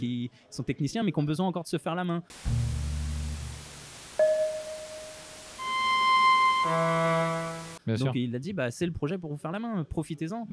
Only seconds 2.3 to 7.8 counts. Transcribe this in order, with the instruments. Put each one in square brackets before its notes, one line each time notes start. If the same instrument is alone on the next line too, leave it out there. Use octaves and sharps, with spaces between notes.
[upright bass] D2 A#2
[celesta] D#5
[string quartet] C6
E3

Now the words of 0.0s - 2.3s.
qui, sont techniciens, mais qui ont besoin encore de se faire la main.